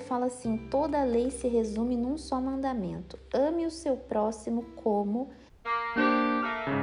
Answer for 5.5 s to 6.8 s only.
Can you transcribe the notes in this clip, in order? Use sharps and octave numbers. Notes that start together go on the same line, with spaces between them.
A#3
A#3 D4 G4 C5
A3 A#3 F6
G#2 C#3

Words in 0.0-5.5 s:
fala assim: toda a lei se resume num só mandamento: ame o seu próximo como